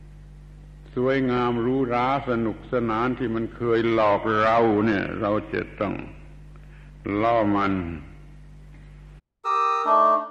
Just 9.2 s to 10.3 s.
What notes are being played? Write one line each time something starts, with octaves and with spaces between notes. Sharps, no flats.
G4 A#4 D#6 E6
A3 D4 D#4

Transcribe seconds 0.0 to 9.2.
สวยงามรู้ราสนุกสนานที่มันเคยหลอกเราเนี่ย เราจะต้องล่อมัน